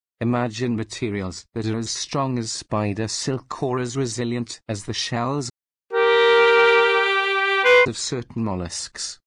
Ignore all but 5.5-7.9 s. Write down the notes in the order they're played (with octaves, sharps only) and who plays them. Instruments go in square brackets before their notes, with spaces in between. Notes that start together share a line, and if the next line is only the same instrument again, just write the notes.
[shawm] G4 [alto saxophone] A#4
[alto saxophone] B4 [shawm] C6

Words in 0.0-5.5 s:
Imagine materials that are as strong as spider silk or as resilient as the shells